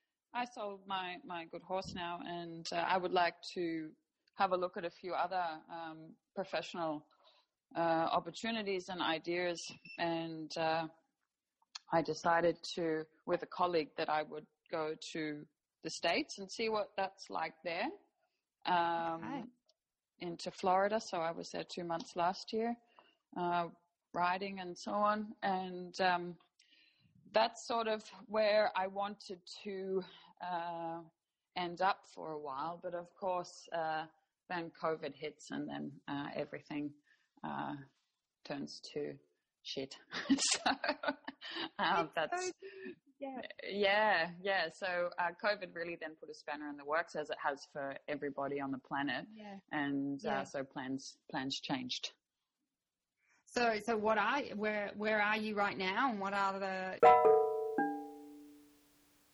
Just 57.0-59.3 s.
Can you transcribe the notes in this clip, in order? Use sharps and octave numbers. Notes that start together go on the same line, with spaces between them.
A#4 D#5 F5 F#5 B5 E6
A4
D4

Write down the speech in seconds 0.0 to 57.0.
I sold my, my good horse now and uh, I would like to have a look at a few other um, professional uh, opportunities and ideas. And uh, I decided to, with a colleague, that I would go to the States and see what that's like there. Um, okay into Florida. So I was there two months last year, uh, riding and so on. And um, that's sort of where I wanted to uh, end up for a while. But of course, uh, then COVID hits and then uh, everything uh, turns to shit. so um, that's yeah. Yeah, yeah. So uh, COVID really then put a spanner in the works, as it has for everybody on the planet. Yeah. And uh, yeah. Uh, so plans plans changed. So, so what are where where are you right now, and what are the?